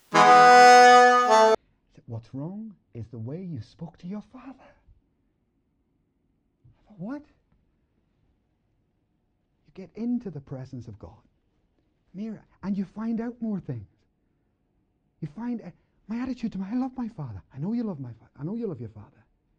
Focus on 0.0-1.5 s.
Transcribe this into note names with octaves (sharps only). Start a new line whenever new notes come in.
E3 G#3 B3
A3